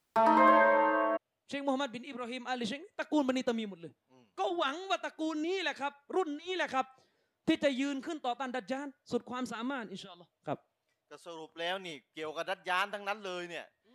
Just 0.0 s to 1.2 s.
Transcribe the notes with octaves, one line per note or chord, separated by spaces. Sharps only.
A3
D#4
C5
C#5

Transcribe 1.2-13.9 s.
เชคมูฮัมหมัดบินอิบราฮิมอาลีเชคตระกูลบันีตามีมหมดเลยก็หวังว่าตระกูลนี้แหละครับ รุ่นนี้แหละครับที่จะยืนขึ้นต่อต้านดัจจานสุดความสามารถอินชาอัลลอฮ์ครับก็สรุปแล้วนี่เกี่ยวกับดัจยานทั้งนั้นเลยเนี่ย